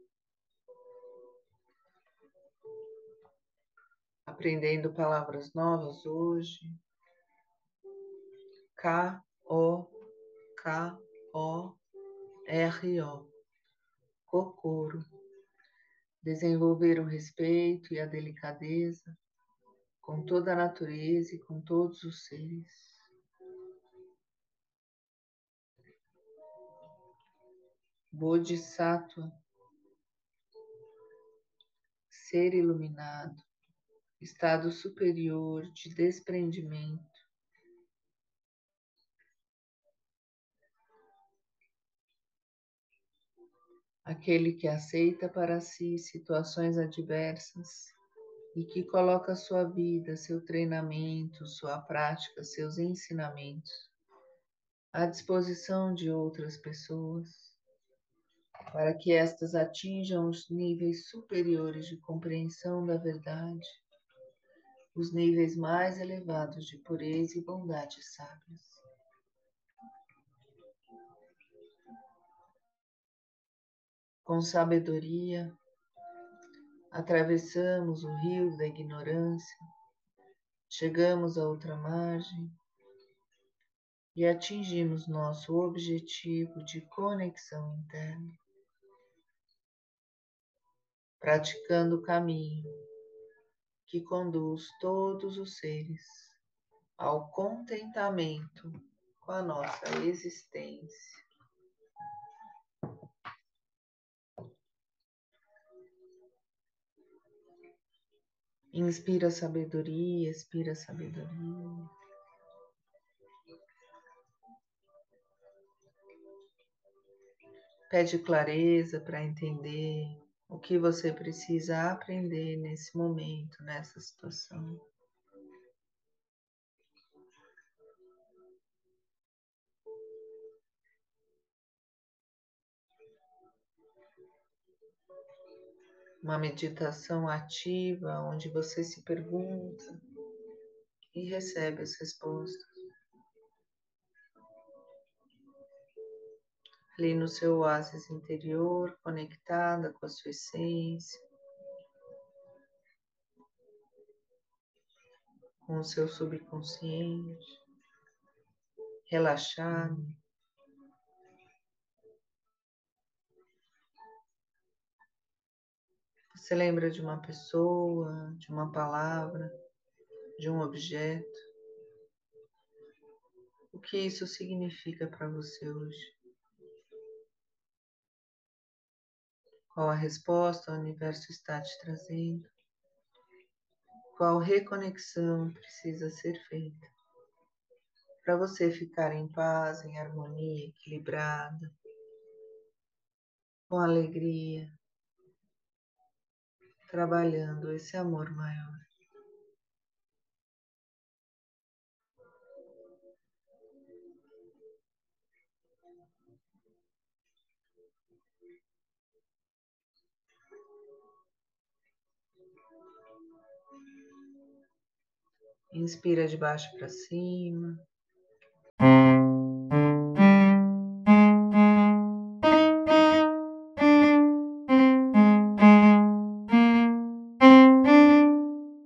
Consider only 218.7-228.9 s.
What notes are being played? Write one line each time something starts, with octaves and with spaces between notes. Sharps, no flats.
C3
D3
G3
G#3
G#3
D#4
D#4
D4
C4
G#3
G#3
A#3
C4
D4